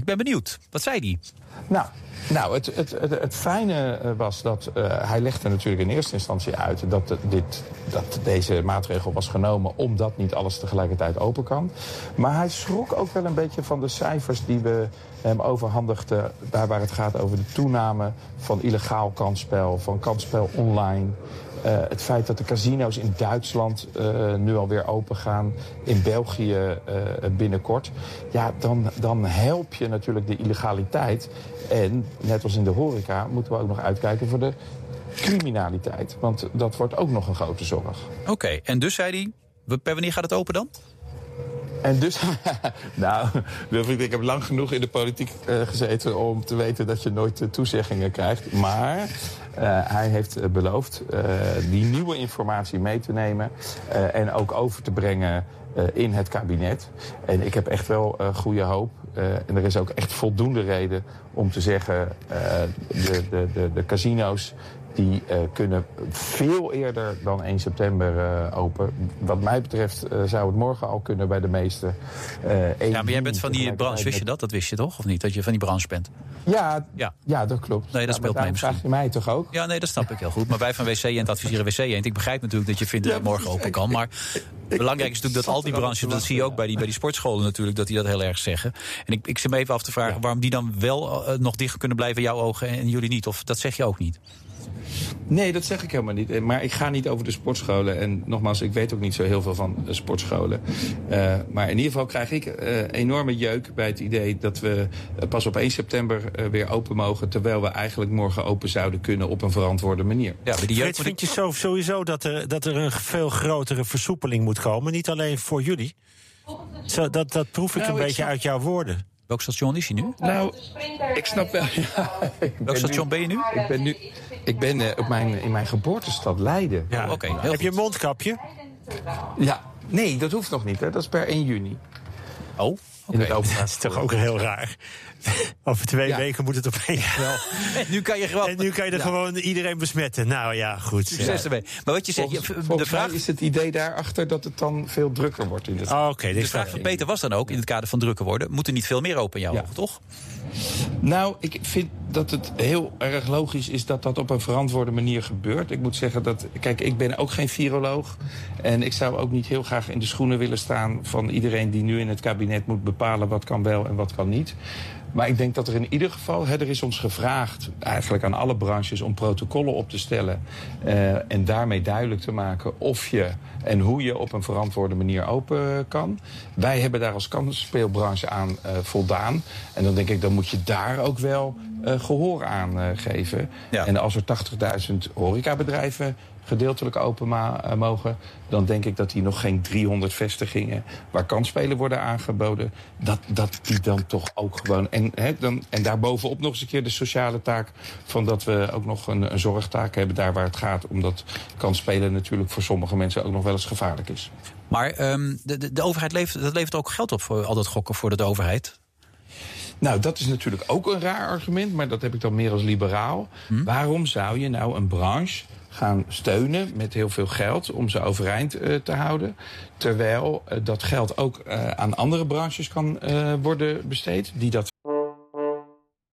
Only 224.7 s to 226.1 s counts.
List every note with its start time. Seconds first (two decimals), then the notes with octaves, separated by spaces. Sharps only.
224.86 D3
225.35 D3